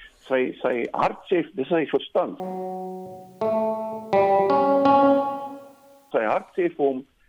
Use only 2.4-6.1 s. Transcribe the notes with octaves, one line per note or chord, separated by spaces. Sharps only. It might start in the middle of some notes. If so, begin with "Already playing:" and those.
Already playing: F#3
A3
G3
C#4
C#4